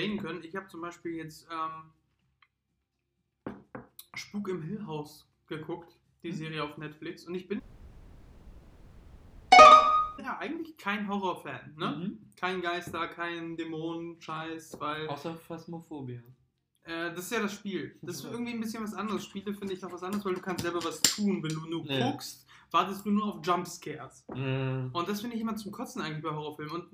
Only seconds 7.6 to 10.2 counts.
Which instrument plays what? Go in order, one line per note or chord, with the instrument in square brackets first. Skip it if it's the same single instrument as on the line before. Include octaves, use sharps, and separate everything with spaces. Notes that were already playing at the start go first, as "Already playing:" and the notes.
[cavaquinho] F#5
D#5
D6
D#6